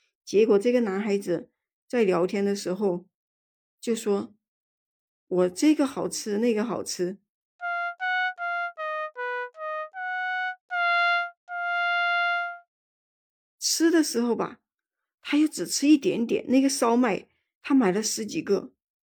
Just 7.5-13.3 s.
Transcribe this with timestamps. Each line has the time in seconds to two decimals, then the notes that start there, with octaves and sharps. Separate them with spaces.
7.62 F5
8.01 F#5
8.40 F5
8.78 D#5
9.17 B4
9.57 D#5
9.96 F#5
10.72 F5
11.51 F5